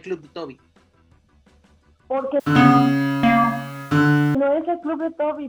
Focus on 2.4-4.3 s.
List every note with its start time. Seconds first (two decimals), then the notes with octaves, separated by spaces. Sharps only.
2.46 D3
2.55 C#3 B3
3.23 A#3
3.91 D3